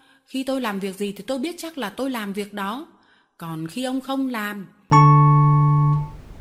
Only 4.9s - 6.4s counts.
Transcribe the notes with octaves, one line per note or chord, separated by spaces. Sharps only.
D3 A5 C#6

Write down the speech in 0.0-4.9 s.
Khi tôi làm việc gì thì tôi biết chắc là tôi làm việc đó. Còn khi ông không làm,